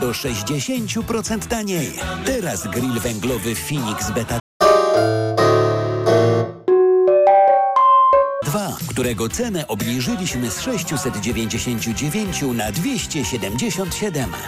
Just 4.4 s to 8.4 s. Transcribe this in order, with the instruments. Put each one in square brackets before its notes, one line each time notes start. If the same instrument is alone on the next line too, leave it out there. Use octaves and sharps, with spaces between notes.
[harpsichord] F#3 G#3 D#4 F4 G4 D5
A2 F5
D2 A2 F#3 C4 D#5
A1 A#2 F#3 A3
[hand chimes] F#4
D5
G5
C#5
C6
C#5